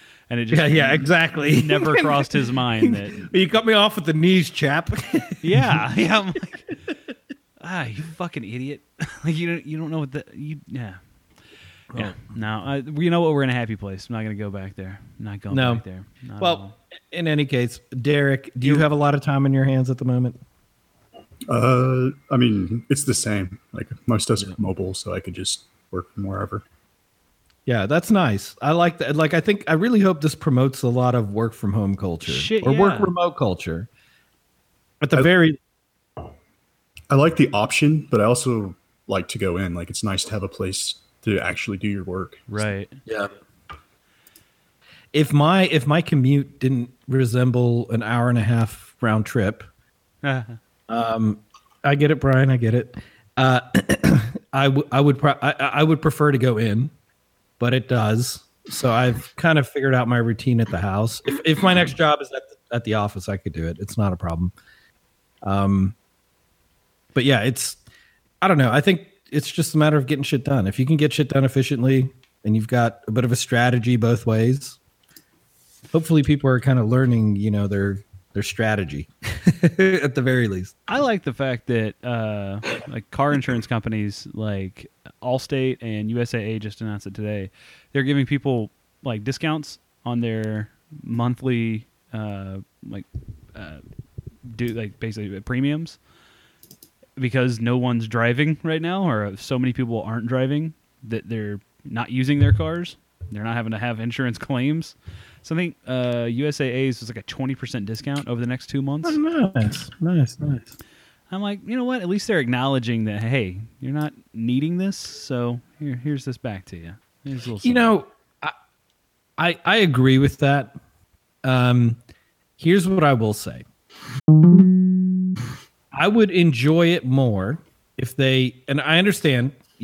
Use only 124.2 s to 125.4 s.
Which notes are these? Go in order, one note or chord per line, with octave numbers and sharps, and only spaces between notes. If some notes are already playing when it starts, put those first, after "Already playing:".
D#3
F3
G3
F#3